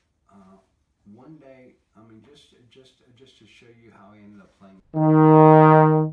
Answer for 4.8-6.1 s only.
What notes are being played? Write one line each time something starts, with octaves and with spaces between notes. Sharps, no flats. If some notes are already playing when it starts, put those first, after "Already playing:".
D#3